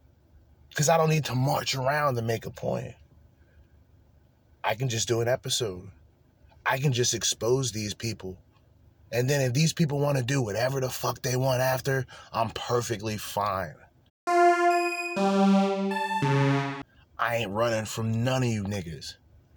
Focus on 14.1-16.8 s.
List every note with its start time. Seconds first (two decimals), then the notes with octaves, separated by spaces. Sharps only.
14.27 F4
14.70 D#7
15.16 G3
15.91 A5
16.22 C#3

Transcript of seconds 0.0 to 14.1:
Because I don't need to march around to make a point. I can just do an episode. I can just expose these people. And then if these people want to do whatever the fuck they want after, I'm perfectly fine.